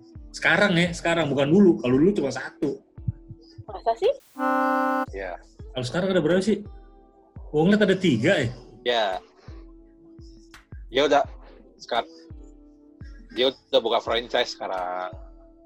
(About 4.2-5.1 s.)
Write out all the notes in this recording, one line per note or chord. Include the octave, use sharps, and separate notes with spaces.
C4 D4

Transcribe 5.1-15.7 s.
Ya. Kalau sekarang ada berapa sih? Gue ngeliat ada tiga ya. Ya. Ya udah. Sekarang dia udah buka franchise sekarang.